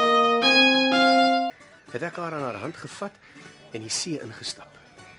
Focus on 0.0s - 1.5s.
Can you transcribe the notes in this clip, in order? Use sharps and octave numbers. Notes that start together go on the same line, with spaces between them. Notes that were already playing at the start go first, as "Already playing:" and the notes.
Already playing: A#3 D#5
C4 G#5
F5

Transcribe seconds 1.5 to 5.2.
het ek haar aan haar hand gevat en die see ingestap.